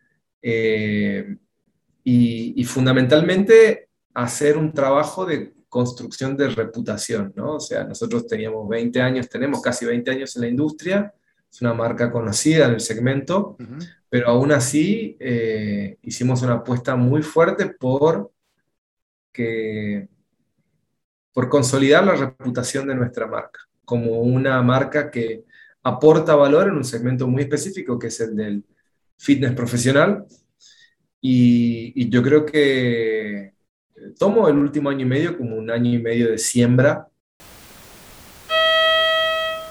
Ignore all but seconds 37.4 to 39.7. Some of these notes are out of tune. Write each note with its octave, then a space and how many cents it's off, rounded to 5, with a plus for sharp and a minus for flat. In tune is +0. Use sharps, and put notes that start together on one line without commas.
E5 -40